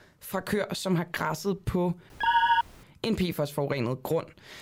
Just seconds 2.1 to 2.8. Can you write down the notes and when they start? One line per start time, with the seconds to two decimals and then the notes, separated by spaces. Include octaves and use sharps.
2.20 G#6
2.23 A#5
2.26 F#6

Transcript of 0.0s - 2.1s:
fra køer, som har græsset på